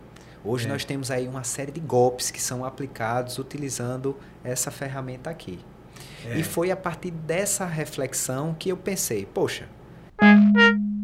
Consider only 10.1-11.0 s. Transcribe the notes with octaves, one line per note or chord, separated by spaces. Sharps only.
G#3 G#4
A#4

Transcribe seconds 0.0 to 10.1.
Hoje É. nós temos aí uma série de golpes que são aplicados utilizando essa ferramenta aqui. É. E foi a partir dessa reflexão que eu pensei, poxa,